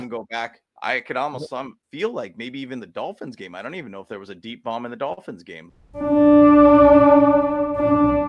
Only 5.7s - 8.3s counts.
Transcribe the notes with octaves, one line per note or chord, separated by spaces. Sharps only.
D4
D4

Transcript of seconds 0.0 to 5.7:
even go back. I could almost some feel like maybe even the Dolphins game. I don't even know if there was a deep bomb in the Dolphins game.